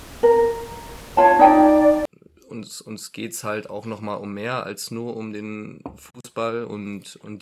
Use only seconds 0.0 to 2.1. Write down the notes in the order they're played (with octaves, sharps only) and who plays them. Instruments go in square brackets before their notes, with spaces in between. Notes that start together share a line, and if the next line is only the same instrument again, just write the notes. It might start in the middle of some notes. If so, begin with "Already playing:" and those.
[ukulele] A#4
[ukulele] F4 A5 [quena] C#5
[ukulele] D#4 G5 [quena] D5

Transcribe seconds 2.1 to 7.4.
uns, uns geht's halt auch nochmal um mehr als nur um den Fußball und, und